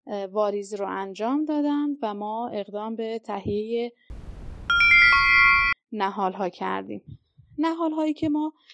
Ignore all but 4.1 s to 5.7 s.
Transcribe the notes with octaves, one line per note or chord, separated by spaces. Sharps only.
F6
D7
C7
B6
C#6